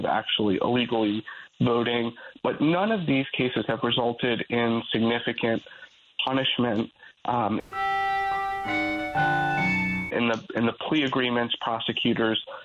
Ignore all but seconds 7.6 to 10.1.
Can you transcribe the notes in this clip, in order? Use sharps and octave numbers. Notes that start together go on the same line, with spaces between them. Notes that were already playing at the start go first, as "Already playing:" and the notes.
G4 E6
D6
G#2 D5 F#5 B6
D3 F3 G5 A5 F#6
B1 F#2 C#7